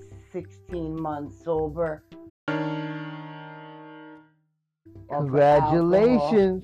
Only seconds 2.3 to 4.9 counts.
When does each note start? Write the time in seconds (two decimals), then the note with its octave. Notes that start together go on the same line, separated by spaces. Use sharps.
2.48 D#3 D4 C#5 F6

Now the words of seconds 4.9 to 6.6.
off Congratulations.